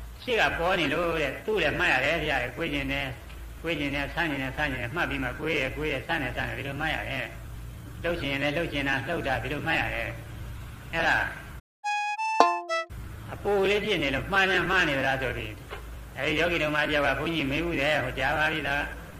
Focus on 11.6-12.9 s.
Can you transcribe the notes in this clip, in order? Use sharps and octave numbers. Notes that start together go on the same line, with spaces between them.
G#5
A5
F4
E5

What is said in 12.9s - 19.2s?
အပူလေးဖြစ်နေလို့မှန်နေမှန်နေကြတာဆိုပြီးအဲဒီယောဂီတော်မတယောက်ကဘုန်းကြီးမေးဘူးတယ်ဟိုကြားပါပြီလား